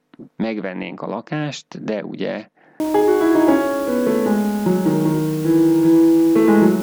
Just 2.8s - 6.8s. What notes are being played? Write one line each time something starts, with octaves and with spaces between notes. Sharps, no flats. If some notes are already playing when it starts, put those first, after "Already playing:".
Already playing: D#4
G#4
F#4
E4
D#4
C#4
B3
A3
G#3
F#3
D#3
D#3
E3
E3
A3
G#3
F#3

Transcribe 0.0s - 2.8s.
megvennénk a lakást, de ugye